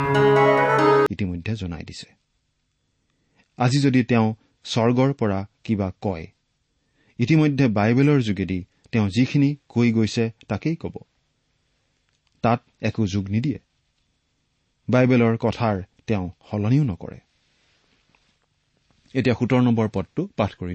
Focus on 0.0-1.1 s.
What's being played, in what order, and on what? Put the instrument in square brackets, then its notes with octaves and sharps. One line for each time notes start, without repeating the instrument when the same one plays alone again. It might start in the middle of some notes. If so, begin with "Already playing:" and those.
Already playing: [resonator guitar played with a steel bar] C#3
G#3
[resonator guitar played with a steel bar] C#4 [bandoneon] E5
[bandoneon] D#5
[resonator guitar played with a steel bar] C#3 [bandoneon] B4
[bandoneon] A4
[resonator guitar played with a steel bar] D#4 [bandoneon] G#4